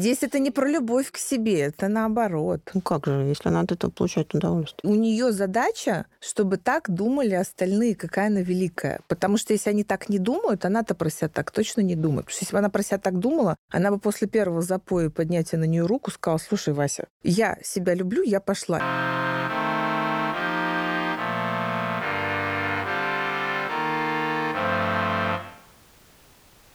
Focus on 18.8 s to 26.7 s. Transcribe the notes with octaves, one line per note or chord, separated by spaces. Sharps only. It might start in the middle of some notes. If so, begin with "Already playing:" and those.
Already playing: C3 F3 C4 D#4
D#3 A3 C4
F3 A#3 D#4 G4
A#2 F3 A3
G2 D3 G3 A#3 F4
D3 G3 C4 F4 A4
D#3 A#3 F4 A4
G2 F3 A3 C4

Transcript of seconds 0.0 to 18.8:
Здесь это не про любовь к себе, это наоборот. Ну как же, если она от этого получает удовольствие? у нее задача, чтобы так думали остальные, какая она великая. Потому что если они так не думают, она-то про себя так точно не думает. Потому что если бы она про себя так думала, она бы после первого запоя и поднятия на нее руку сказала, слушай, Вася, я себя люблю, я пошла.